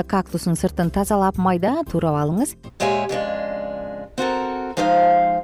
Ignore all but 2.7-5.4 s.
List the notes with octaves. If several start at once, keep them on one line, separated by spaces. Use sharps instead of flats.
A#2 G#3 G4 C#5 E5 G#5
F2 C#3 G#3 D4
C4 F#4 A4 A#4
F3 G#3 D#4 C5 D5 F5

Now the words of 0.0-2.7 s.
кактусунун сыртын тазалап майда туурап алыңыз.